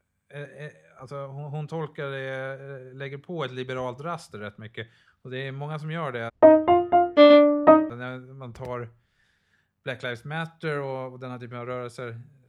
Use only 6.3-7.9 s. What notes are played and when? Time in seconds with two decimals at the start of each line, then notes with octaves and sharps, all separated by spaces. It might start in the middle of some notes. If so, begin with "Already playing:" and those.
6.42 D#4 D#5
6.68 F4 F5
6.92 F4 F5
7.17 D4
7.67 D#4 D#5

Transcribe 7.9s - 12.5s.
När man tar Black Lives Matter och, och den här typen av rörelser.